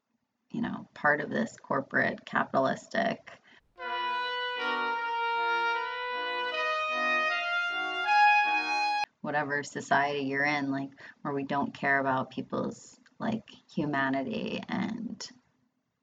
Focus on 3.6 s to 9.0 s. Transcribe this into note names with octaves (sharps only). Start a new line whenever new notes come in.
A#3 F4 B4
B3 D4 F#4 A#4
A#4
A#3 F4
B4
A#3 D4 F4
D#5
B3 D4 F4
F5
G#3 D#4 F#4
G#5
A#3 D#4 F#4 G#5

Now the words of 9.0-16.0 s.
whatever society you're in, like where we don't care about people's like humanity and